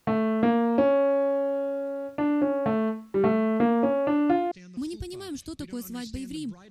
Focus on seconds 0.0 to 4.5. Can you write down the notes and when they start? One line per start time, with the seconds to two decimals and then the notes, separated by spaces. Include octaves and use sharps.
0.07 A3
0.43 A#3
0.78 C#4
2.18 D4
2.42 C#4
2.66 A3
3.14 G3
3.24 A3
3.60 A#3
3.83 C#4
4.07 D4
4.30 F4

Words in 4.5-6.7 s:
Мы не понимаем, что такое свадьба евреям.